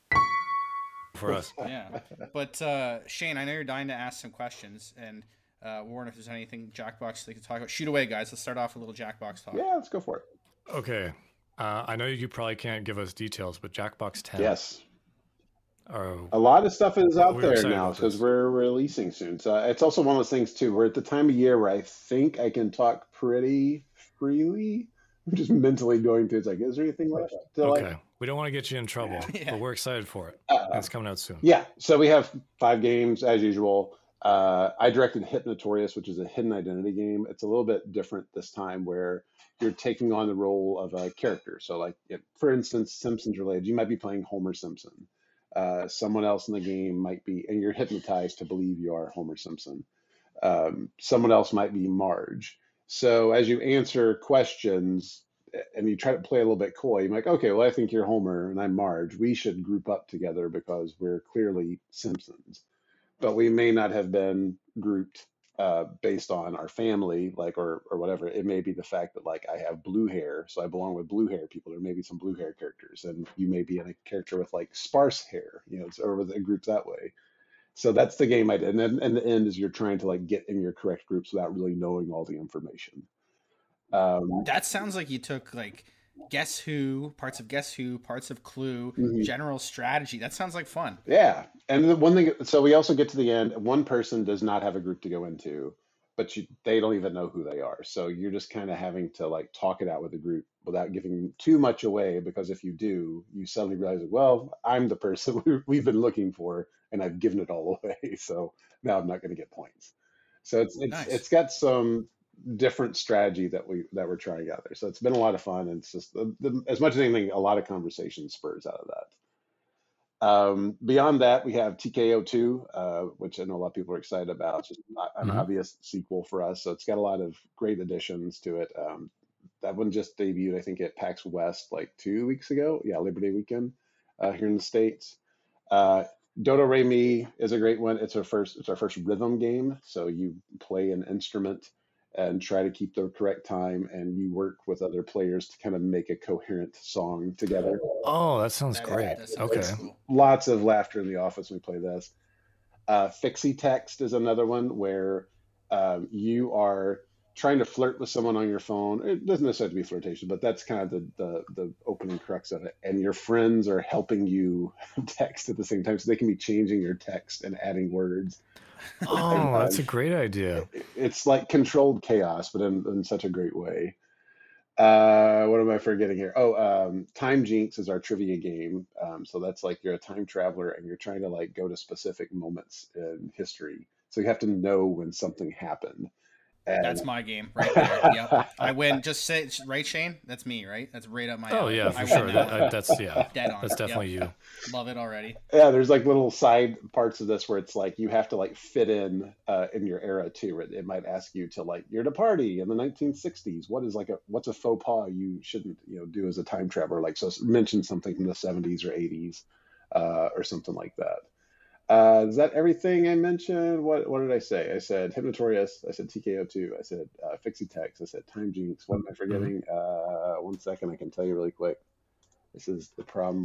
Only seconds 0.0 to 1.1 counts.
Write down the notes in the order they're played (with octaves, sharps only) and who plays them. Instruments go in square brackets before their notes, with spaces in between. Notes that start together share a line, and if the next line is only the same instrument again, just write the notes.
[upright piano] C#6 B6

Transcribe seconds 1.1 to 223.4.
for us. yeah, but uh, Shane, I know you're dying to ask some questions, and uh, Warren, if there's anything Jackbox they could talk about, shoot away, guys. Let's start off with a little Jackbox talk. Yeah, let's go for it. Okay. Uh, I know you probably can't give us details, but Jackbox 10. Yes. Are, A lot of stuff is out there excited now because we're releasing soon. So it's also one of those things too. We're at the time of year where I think I can talk pretty freely. I'm just mentally going through. It's like, is there anything left to okay. like? we don't want to get you in trouble, Yeah. but we're excited for it. Uh, it's coming out soon. Yeah. So we have five games as usual. Uh, I directed Hypnotorious, which is a hidden identity game. It's a little bit different this time, where you're taking on the role of a character. So, like, if, for instance, Simpsons related, you might be playing Homer Simpson. Uh, someone else in the game might be, and you're hypnotized to believe you are Homer Simpson. Um, someone else might be Marge. So, as you answer questions and you try to play a little bit coy, you're like, okay, well, I think you're Homer and I'm Marge. We should group up together because we're clearly Simpsons. But we may not have been grouped uh, based on our family, like or or whatever. It may be the fact that like I have blue hair, so I belong with blue hair people. There may be some blue hair characters, and you may be in a character with like sparse hair, you know, it's, or with a group that way. So that's the game I did. And then and the end is you're trying to like get in your correct groups without really knowing all the information. Um, That sounds like you took like Guess Who, parts of Guess Who, parts of Clue, Mhm. general strategy. That sounds like fun. Yeah, and the one thing, so we also get to the end. One person does not have a group to go into, but you, they don't even know who they are. So you're just kind of having to like talk it out with the group without giving too much away. Because if you do, you suddenly realize, well, I'm the person we- we've been looking for, and I've given it all away. So now I'm not going to get points. So it's it's Nice. it's got some different strategy that we that we're trying out there. So it's been a lot of fun, and it's just the, the, as much as anything, a lot of conversation spurs out of that. Um, beyond that, we have TKO2, uh, which I know a lot of people are excited about. It's just an Mhm. obvious sequel for us. So it's got a lot of great additions to it. Um, that one just debuted, I think, at PAX West like two weeks ago. Yeah, Labor Day weekend uh, here in the States. Uh, Dodo Re Mi is a great one. It's our first. It's our first rhythm game. So you play an instrument and try to keep the correct time, and you work with other players to kind of make a coherent song together. Oh, that sounds That- great. that sounds Okay. cool. lots of laughter in the office when we play this. Uh, FixyText is another one where um, you are trying to flirt with someone on your phone. It doesn't necessarily have to be flirtation, but that's kind of the, the, the opening crux of it. And your friends are helping you text at the same time, so they can be changing your text and adding words. Oh, that's a great idea. It's like controlled chaos, but in, in such a great way. Uh, what am I forgetting here? Oh, um, Time Jinx is our trivia game. Um, so that's like you're a time traveler and you're trying to like go to specific moments in history. So you have to know when something happened. And That's my game right there. yep. I win. Just say right, Shane. That's me, right? That's right up my. Oh alley. yeah, I for win sure. that That, one. uh, that's yeah. Dead on. That's definitely Yep. you. Love it already. yeah, there's like little side parts of this where it's like you have to like fit in uh, in your era too. It, it might ask you to like you're at a party in the 1960s. What is like a what's a faux pas you shouldn't you know do as a time traveler? Like so, mention something from the 70s or 80s uh, or something like that. Uh, is that everything I mentioned? What what did I say? I said Hypnotorious. I said TKO2. I said uh, FixyText. I said Time Jinx. What am I forgetting? Uh, one second, I can tell you really quick. This is the problem